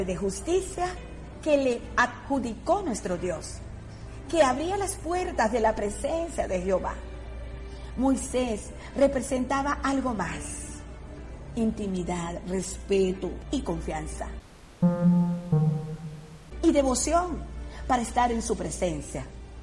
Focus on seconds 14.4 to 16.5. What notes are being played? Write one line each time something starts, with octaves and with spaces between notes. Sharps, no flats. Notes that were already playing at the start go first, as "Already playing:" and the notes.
F3
D#3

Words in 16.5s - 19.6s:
y devoción para estar en su presencia.